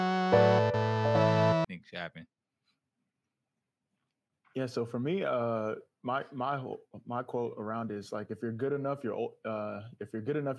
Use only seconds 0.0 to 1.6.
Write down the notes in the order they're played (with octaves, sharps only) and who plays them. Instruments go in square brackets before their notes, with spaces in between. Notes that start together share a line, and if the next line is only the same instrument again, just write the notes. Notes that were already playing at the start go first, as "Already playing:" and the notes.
Already playing: [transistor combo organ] F#3
[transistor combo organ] A2 [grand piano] B4 D5
[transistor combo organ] A2
[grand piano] D5
[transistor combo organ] E3 [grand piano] C#5 E5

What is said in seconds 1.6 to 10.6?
think should happen? Yeah. So for me, uh, my my whole- my quote around is like, if you're good enough, you're old. Uh, if you're good enough,